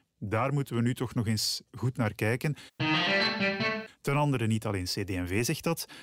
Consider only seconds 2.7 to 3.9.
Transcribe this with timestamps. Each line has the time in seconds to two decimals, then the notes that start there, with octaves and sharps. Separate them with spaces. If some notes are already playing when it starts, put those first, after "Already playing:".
2.80 D#3
2.94 F3
3.07 G3
3.20 A3
3.40 G3
3.60 A3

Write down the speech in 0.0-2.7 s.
Daar moeten we nu toch nog eens goed naar kijken.